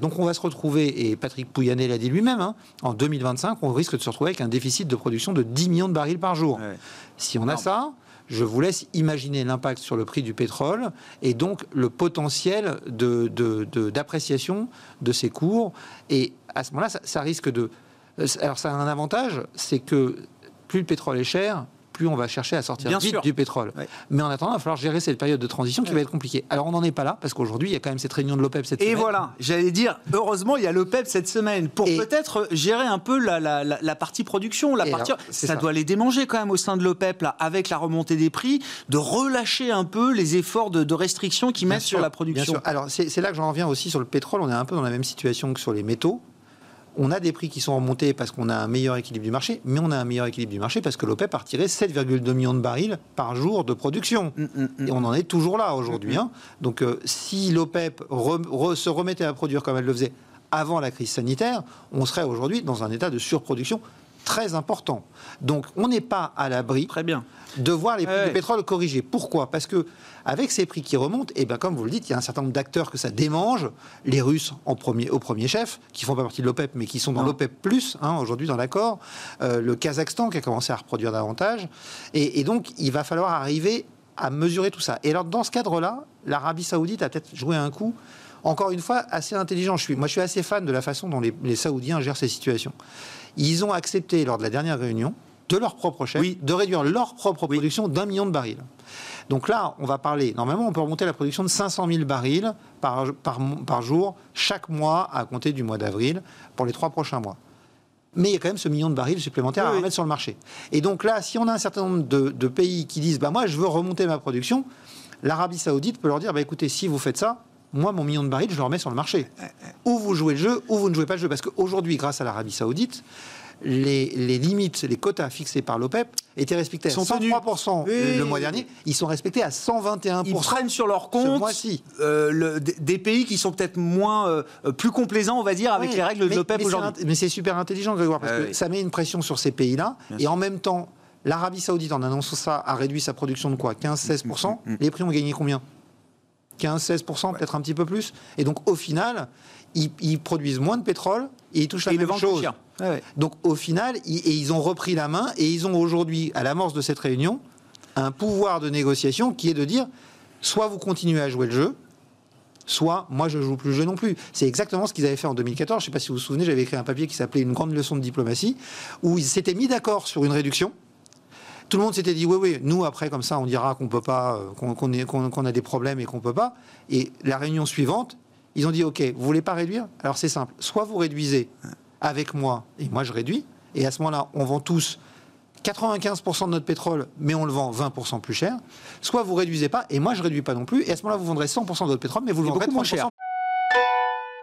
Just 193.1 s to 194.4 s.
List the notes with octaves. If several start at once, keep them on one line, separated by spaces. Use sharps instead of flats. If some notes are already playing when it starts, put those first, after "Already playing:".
F#5
B4 A5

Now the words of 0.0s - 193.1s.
Donc, on va se retrouver, et Patrick Pouyanné l'a dit lui-même, hein, en 2025, on risque de se retrouver avec un déficit de production de 10 millions de barils par jour. Si on a ça, je vous laisse imaginer l'impact sur le prix du pétrole et donc le potentiel d'appréciation de, de, de, ces cours. Et à ce moment-là, ça, ça risque de... Alors, ça a un avantage, c'est que plus le pétrole est cher, plus on va chercher à sortir vite du pétrole. Mais en attendant, il va falloir gérer cette période de transition qui va être compliquée. Alors on n'en est pas là, parce qu'aujourd'hui, il y a quand même cette réunion de l'OPEP cette semaine. Et voilà, j'allais dire, heureusement, il y a l'OPEP cette semaine, pour peut-être gérer un peu la, la, partie production. La partie, ça, doit les démanger quand même au sein de l'OPEP, là, avec la remontée des prix, de relâcher un peu les efforts de, restriction qu'ils mettent sur la production. Alors c'est là que j'en reviens aussi sur le pétrole, on est un peu dans la même situation que sur les métaux on a des prix qui sont remontés parce qu'on a un meilleur équilibre du marché, mais on a un meilleur équilibre du marché parce que l'OPEP a retiré 7,2 millions de barils par jour de production. Mm, mm, mm. Et on en est toujours là aujourd'hui. Hein. Donc euh, si l'OPEP se remettait à produire comme elle le faisait avant la crise sanitaire, on serait aujourd'hui dans un état de surproduction très important. Donc on n'est pas à l'abri de voir les prix du pétrole corriger. Pourquoi? Parce que avec ces prix qui remontent, et eh bien comme vous le dites, il y a un certain nombre d'acteurs que ça démange. Les Russes en premier, au premier chef, qui font pas partie de l'OPEP, mais qui sont dans l'OPEP plus hein, aujourd'hui dans l'accord. Euh, le Kazakhstan qui a commencé à reproduire davantage. Et, et donc il va falloir arriver à mesurer tout ça. Et alors dans ce cadre-là, l'Arabie Saoudite a peut-être joué un coup encore une fois, assez intelligent. Je suis, moi, je suis assez fan de la façon dont les, les Saoudiens gèrent ces situations. Ils ont accepté, lors de la dernière réunion, de leur propre chef, de réduire leur propre production d'un million de barils. Donc là, on va parler, normalement, on peut remonter la production de 500 000 barils par, par, jour, chaque mois, à compter du mois d'avril, pour les trois prochains mois. Mais il y a quand même ce million de barils supplémentaires à remettre sur le marché. Et donc là, si on a un certain nombre de, pays qui disent, bah, moi, je veux remonter ma production, l'Arabie Saoudite peut leur dire, bah, écoutez, si vous faites ça, moi, mon million de barils, je le remets sur le marché. Ou vous jouez le jeu, ou vous ne jouez pas le jeu. Parce qu'aujourd'hui, grâce à l'Arabie Saoudite, les, limites, les quotas fixés par l'OPEP étaient respectés à 103% le mois dernier. Ils sont respectés à 121%. Ils prennent sur leur compte euh, des pays qui sont peut-être moins, euh, plus complaisants, on va dire, avec les règles de l'OPEP aujourd'hui. Mais c'est super intelligent, Grégoire, parce que ça met une pression sur ces pays-là. Et en même temps, l'Arabie Saoudite, en annonçant ça, a réduit sa production de quoi? 15-16%. Mm, mm, mm. Les prix ont gagné combien? 15-16%, peut-être un petit peu plus. Et donc, au final, ils, produisent moins de pétrole et ils touchent la même chose. Donc, au final, ils, et ils ont repris la main et ils ont aujourd'hui, à l'amorce de cette réunion, un pouvoir de négociation qui est de dire soit vous continuez à jouer le jeu, soit moi je joue plus le jeu non plus. C'est exactement ce qu'ils avaient fait en 2014. Je ne sais pas si vous vous souvenez, j'avais écrit un papier qui s'appelait Une grande leçon de diplomatie, où ils s'étaient mis d'accord sur une réduction tout le monde s'était dit oui, oui, nous après comme ça on dira qu'on peut pas, euh, qu'on a des problèmes et qu'on peut pas. Et la réunion suivante, ils ont dit ok, vous voulez pas réduire? Alors c'est simple, soit vous réduisez avec moi et moi je réduis, et à ce moment-là on vend tous 95% de notre pétrole, mais on le vend 20% plus cher, soit vous réduisez pas, et moi je réduis pas non plus, et à ce moment-là vous vendrez 100% de votre pétrole, mais vous le vendrez beaucoup moins 30% cher.